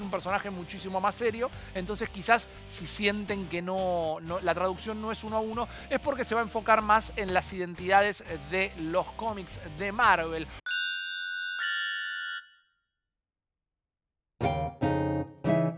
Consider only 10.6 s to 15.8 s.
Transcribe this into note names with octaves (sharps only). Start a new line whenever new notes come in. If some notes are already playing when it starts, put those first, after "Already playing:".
F#6 G6 F7
F6 A6 A#6 F#7
D#2 C#3 F#4 A4 F5 G5
F2 C#3 D#4 F5
C#3 E3 D#4 E5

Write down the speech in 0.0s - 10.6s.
un personaje muchísimo más serio. Entonces quizás si sienten que no, no- la traducción no es uno a uno, es porque se va a enfocar más en las identidades de los cómics de Marvel.